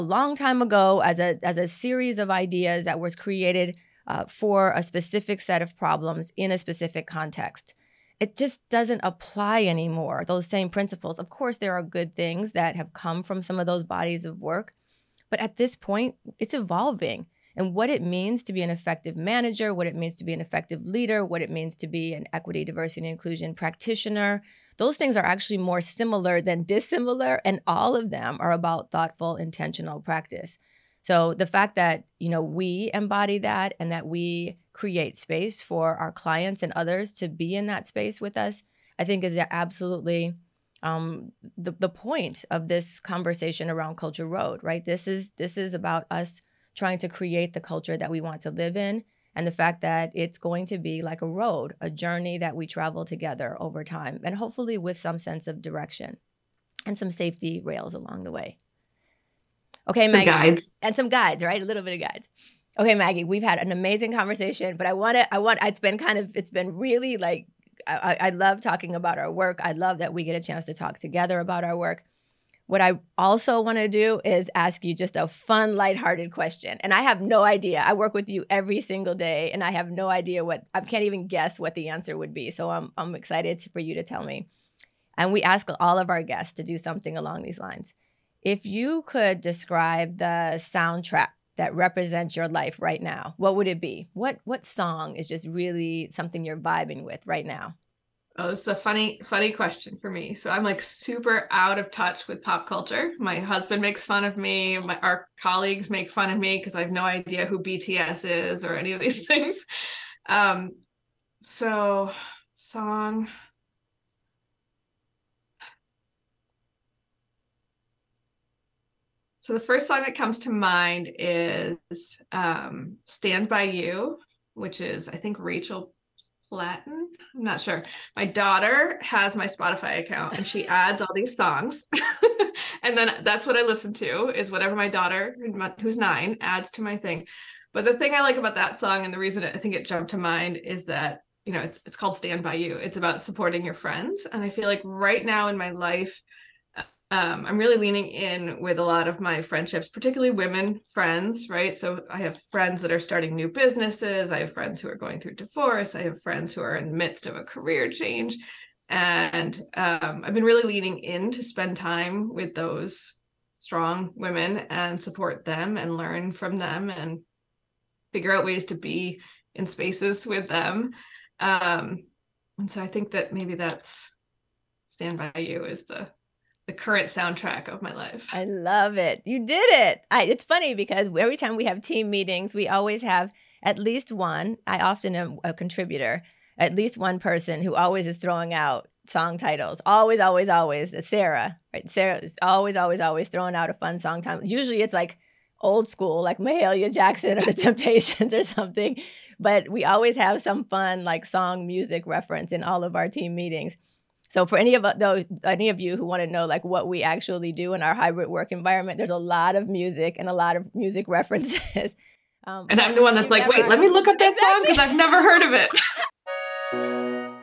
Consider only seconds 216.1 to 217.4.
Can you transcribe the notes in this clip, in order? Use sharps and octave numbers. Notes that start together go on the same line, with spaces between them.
C#5 D#5 F#5 A#5
B2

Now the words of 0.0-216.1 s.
long time ago as a as a series of ideas that was created uh, for a specific set of problems in a specific context. It just doesn't apply anymore. Those same principles. Of course, there are good things that have come from some of those bodies of work, but at this point, it's evolving and what it means to be an effective manager, what it means to be an effective leader, what it means to be an equity, diversity, and inclusion practitioner. Those things are actually more similar than dissimilar, and all of them are about thoughtful, intentional practice. So the fact that you know we embody that and that we create space for our clients and others to be in that space with us, I think is absolutely um, the the point of this conversation around Culture Road. Right? This is this is about us trying to create the culture that we want to live in and the fact that it's going to be like a road, a journey that we travel together over time, and hopefully with some sense of direction and some safety rails along the way. Okay, Maggie. Guides. And some guides, right? A little bit of guides. Okay, Maggie, we've had an amazing conversation, but I want to, I want, it's been kind of, it's been really like, I, I love talking about our work. I love that we get a chance to talk together about our work. What I also want to do is ask you just a fun, lighthearted question. And I have no idea. I work with you every single day, and I have no idea what, I can't even guess what the answer would be. So I'm, I'm excited for you to tell me. And we ask all of our guests to do something along these lines. If you could describe the soundtrack that represents your life right now, what would it be? What what song is just really something you're vibing with right now? Oh, this is a funny, funny question for me. So I'm like super out of touch with pop culture. My husband makes fun of me. My our colleagues make fun of me because I have no idea who BTS is or any of these things. Um, so song. So the first song that comes to mind is um, "Stand by You," which is I think Rachel Platten. I'm not sure. My daughter has my Spotify account and she adds all these songs. and then that's what I listen to is whatever my daughter, who's nine, adds to my thing. But the thing I like about that song and the reason I think it jumped to mind is that, you know, it's it's called Stand By You. It's about supporting your friends. And I feel like right now in my life, um, I'm really leaning in with a lot of my friendships, particularly women friends, right? So I have friends that are starting new businesses. I have friends who are going through divorce. I have friends who are in the midst of a career change. And um, I've been really leaning in to spend time with those strong women and support them and learn from them and figure out ways to be in spaces with them. Um, and so I think that maybe that's Stand By You is the the current soundtrack of my life. I love it. You did it. I, it's funny because every time we have team meetings, we always have at least one. I often am a contributor. At least one person who always is throwing out song titles. Always, always, always. It's Sarah, right? Sarah is always, always, always throwing out a fun song time. Usually it's like old school, like Mahalia Jackson or the Temptations or something. But we always have some fun like song music reference in all of our team meetings. So for any of those, any of you who want to know like what we actually do in our hybrid work environment, there's a lot of music and a lot of music references. Um, and I'm the one that's like, wait, let me look up that exactly. song because I've never heard of it.